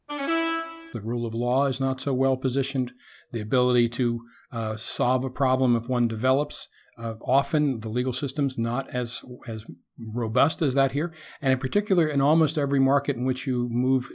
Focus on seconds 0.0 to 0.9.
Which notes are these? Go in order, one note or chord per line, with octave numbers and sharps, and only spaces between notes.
D4
C#4
E4